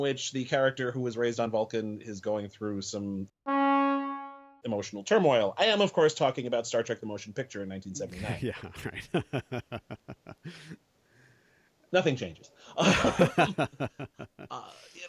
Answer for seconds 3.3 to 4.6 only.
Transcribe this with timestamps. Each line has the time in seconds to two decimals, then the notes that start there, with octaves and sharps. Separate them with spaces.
3.48 C#4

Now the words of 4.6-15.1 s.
emotional turmoil. I am, of course, talking about Star Trek: The Motion Picture in 1979. Yeah. Right. nothing changes. uh, you